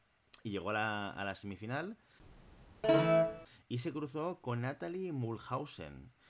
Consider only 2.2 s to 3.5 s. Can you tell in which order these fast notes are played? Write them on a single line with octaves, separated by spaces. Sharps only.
A3 E4 D#3 E3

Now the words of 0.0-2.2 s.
y llegó a la, a la semifinal